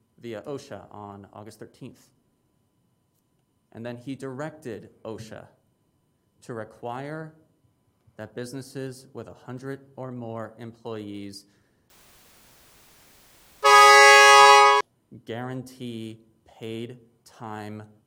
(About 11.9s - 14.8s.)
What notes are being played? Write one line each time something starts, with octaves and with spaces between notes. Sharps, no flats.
G#4 C#5 B5